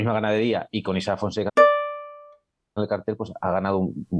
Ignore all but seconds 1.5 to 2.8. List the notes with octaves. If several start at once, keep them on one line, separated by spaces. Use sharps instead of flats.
D5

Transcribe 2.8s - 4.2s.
en el cartel, pues ha ganado